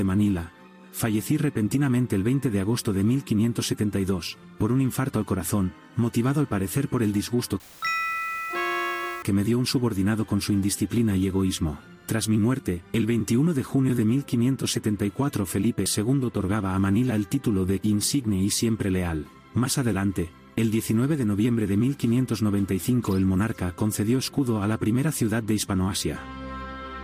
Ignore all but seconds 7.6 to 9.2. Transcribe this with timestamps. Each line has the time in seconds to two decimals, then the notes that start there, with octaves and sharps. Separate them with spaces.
7.82 E6 B6 D#7
8.51 F4 C#5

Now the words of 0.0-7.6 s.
Manila. Fallecí repentinamente el 20 de agosto de 1572, por un infarto al corazón, motivado al parecer por el disgusto